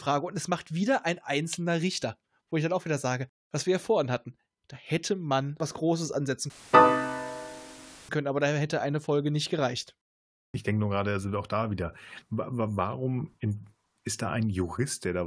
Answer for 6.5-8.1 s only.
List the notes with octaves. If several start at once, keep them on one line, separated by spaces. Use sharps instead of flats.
C3 D#4 B4 A5 D6 D#6